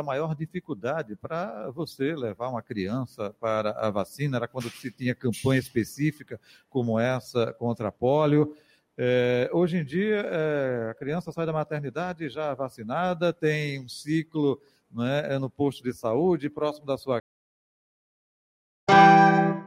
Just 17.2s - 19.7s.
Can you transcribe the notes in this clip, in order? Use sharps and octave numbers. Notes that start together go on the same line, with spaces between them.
E3 G3 G5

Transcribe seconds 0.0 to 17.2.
a maior dificuldade para você levar uma criança para a vacina, era quando se tinha campanha específica como essa contra a polio. É, hoje em dia, é, a criança sai da maternidade já vacinada, tem um ciclo né, é no posto de saúde, próximo da sua